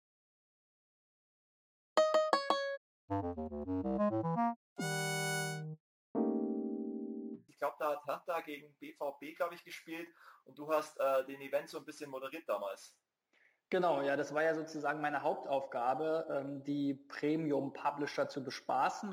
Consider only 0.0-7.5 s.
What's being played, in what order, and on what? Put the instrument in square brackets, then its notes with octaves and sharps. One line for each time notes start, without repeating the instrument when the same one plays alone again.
[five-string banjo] D#5
D#5
C#5
C#5
[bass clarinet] G2
F2
D#2
D2
F#2
C2
G#3
A2
E3
A#3
[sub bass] D#3 [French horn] G3 [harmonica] F#5
[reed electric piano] A3 A#3 C#4 D#4 G4